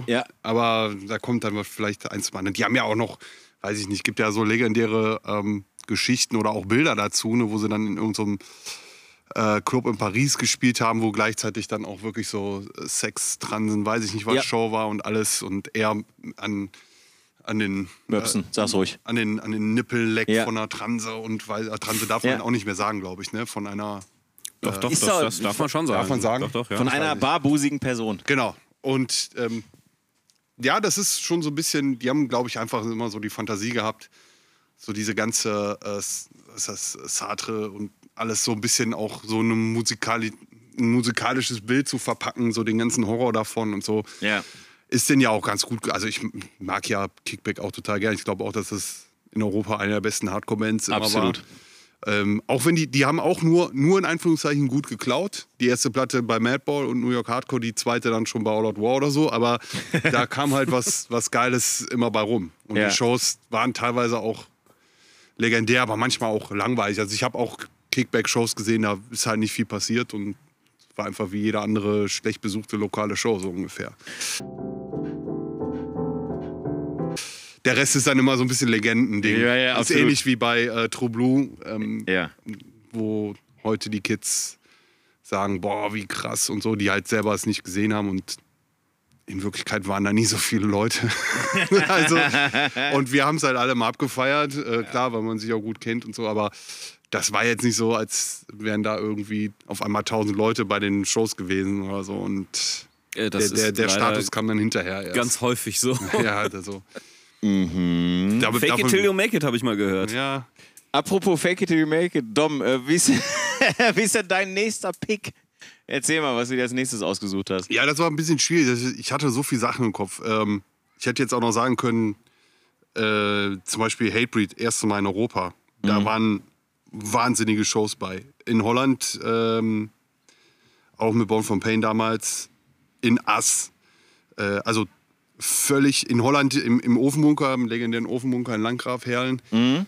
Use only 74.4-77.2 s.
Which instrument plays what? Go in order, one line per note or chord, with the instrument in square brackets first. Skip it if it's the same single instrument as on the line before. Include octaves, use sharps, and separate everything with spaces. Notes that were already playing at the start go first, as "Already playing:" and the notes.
Already playing: [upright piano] D2 C3 G3
D2 C3 G3
E2 D3 A3 E4 G4
E2 D3 A3 E4 G4
E1 E2 D3 C4 A4
E1 E2 D3 C4 A4
E1 D2 D3
E1 D2 D3
C3 E3 C4 G4